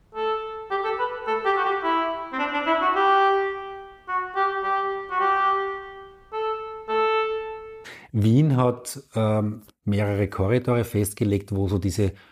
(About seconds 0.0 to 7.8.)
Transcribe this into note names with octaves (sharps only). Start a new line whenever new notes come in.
A4
G4
A4
B4
A4
G4
F#4
G4
E4
C4
D4
D4
E4
F#4
G4
F#4
G4
G4
F#4
G4
A4
A4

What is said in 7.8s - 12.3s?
Wien hat ähm, mehrere Korridore festgelegt, wo so diese